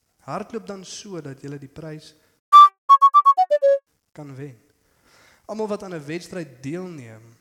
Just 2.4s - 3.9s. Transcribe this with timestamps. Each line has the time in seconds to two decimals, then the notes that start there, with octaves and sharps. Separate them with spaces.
2.53 D6
2.89 C#6
3.02 C#6
3.14 D6
3.25 C#6
3.38 F#5
3.51 D5
3.62 C#5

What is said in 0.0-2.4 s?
Hardloop dan so dat jy die prys